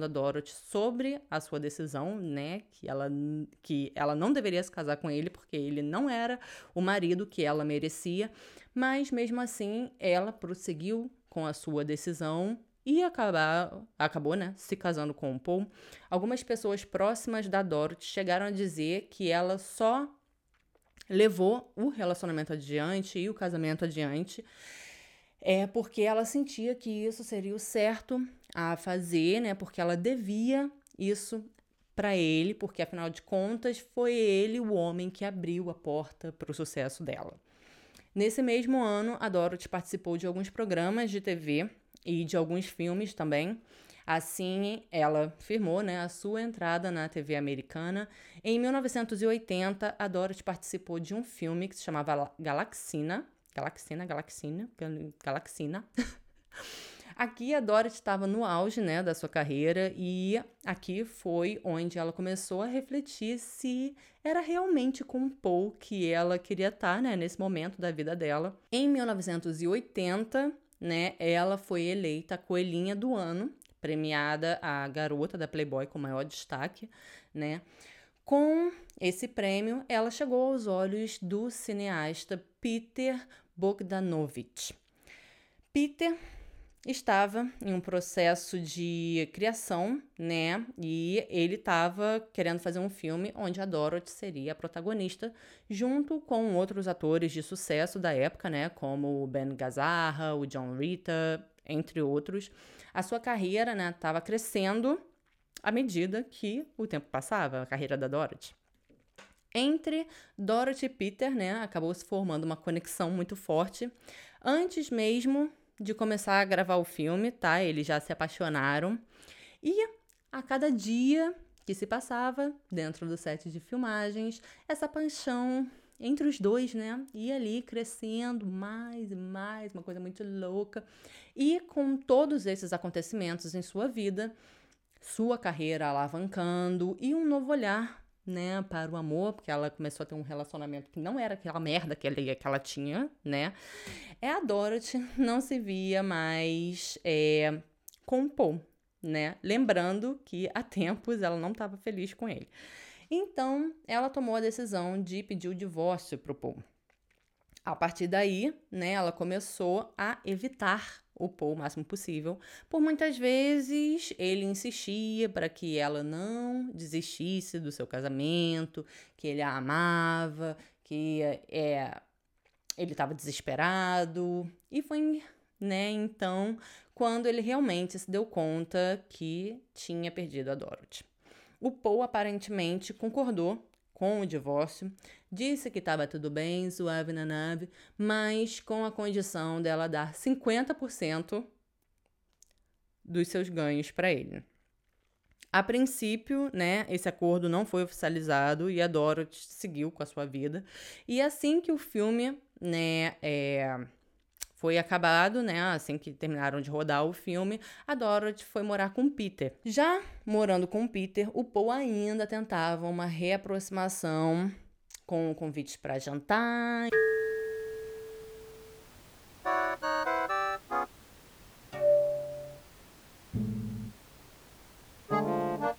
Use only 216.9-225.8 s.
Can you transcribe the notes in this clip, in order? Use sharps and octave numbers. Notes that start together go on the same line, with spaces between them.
A4 G#6 A#6
E4 F#4 C#5 D5 F#5
D#4 C#5 F#6
E4 B4 C5 F#5
G4 D5 E6
B3 C#4 F4 G#4
C#3 F#4 D5
G#1 A#2 G#3 A3
D3 G#3 A3 G#4
F3
A#3 D4